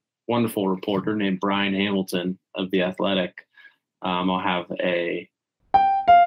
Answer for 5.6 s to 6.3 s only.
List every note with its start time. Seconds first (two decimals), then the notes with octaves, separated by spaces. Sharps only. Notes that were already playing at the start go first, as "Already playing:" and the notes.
5.74 G5
6.08 F5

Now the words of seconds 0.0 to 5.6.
wonderful reporter named Brian Hamilton of the Athletic. Um, I'll have a